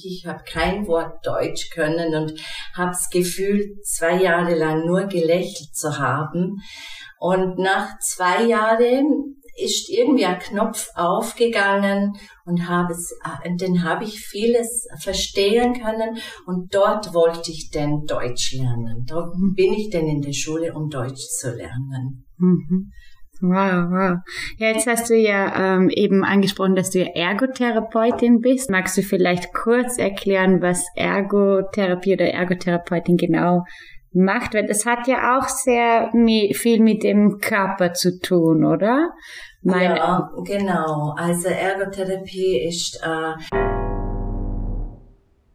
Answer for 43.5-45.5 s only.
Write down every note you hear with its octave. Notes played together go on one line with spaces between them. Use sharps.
D1 E2 G2 A#2 C#4 G4 B4 E5